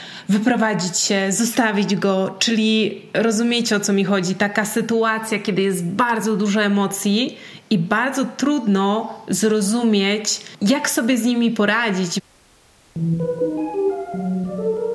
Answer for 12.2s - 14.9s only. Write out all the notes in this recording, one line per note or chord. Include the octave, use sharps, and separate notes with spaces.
E3
B4
D#4
G#5
G4
F5
F#3
D5
A4
A#4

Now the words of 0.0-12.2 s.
wyprowadzić się, zostawić go, czyli rozumiecie o co mi chodzi. Taka sytuacja, kiedy jest bardzo dużo emocji i bardzo trudno zrozumieć, jak sobie z nimi poradzić.